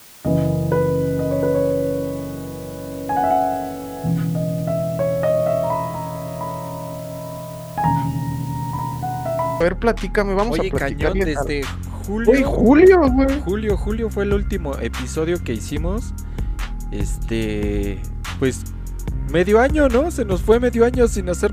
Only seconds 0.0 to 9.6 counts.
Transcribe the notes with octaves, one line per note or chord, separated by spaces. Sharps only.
F#1 F#2 C#3 E3 D#5
B4
D#5
C#5
B4
C#5
G#5
F#5
E5
F#5
E1 E2 C#3 E3
D#5
E5
C#5
D#5
E5
A#5
B5
A#5
B5
G#5
E1 D#2 C#3 A#5
B5
A#5
F#5
E5
B5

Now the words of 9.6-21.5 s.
ver, platícame. Vamos Oye, a platicar. cañón, desde julio. Güey, Julio, güey. Julio, Julio fue el último episodio que hicimos. Este, pues medio año, ¿no? Se nos fue medio año sin hacer